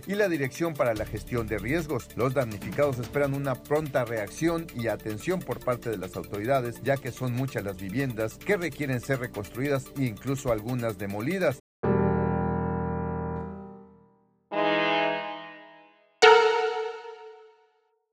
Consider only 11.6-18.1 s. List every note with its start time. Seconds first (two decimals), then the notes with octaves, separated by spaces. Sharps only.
11.83 E1 G3
14.53 E3 G#3 D#4
16.22 A4 A#4 F#5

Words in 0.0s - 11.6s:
y la Dirección para la Gestión de Riesgos. Los damnificados esperan una pronta reacción y atención por parte de las autoridades, ya que son muchas las viviendas que requieren ser reconstruidas e incluso algunas demolidas.